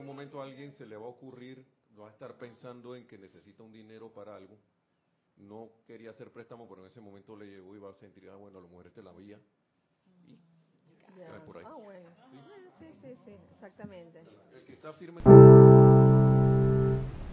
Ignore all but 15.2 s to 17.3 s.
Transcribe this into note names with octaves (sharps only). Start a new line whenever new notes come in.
C3 G3 E4 A4